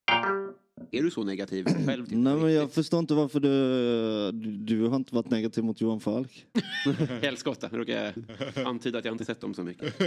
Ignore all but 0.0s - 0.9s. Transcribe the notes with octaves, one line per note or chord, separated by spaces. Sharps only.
A#2 F5 G5
G3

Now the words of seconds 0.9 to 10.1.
Är du så negativ själv? Nej men jag förstår inte varför du, du, du har inte varit negativ mot Johan Falk. Helskotta, nu råkar jag antyda att jag inte sett dem så mycket.